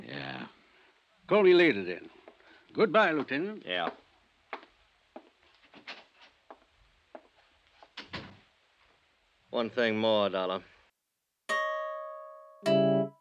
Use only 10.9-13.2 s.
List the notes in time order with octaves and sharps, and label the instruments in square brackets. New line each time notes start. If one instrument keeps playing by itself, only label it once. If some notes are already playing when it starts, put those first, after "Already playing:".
[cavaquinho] C#5 D#5
[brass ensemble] C#3 G3 [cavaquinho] E4